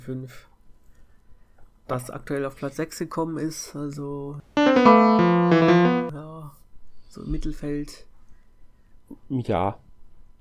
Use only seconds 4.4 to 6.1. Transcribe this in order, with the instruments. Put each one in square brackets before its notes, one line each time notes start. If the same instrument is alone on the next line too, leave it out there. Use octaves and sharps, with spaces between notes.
[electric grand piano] D4
C4
B3
[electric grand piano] A3 [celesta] B4 F5 B5 D6
[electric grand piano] F3
E3
E3
F3
B3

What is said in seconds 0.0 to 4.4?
5. Das aktuell auf Platz 6 gekommen ist, also